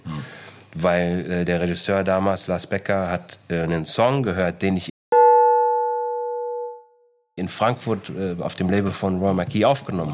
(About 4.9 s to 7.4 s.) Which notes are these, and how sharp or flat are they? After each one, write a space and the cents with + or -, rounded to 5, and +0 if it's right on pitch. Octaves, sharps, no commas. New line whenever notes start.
B4 -35 A5 -20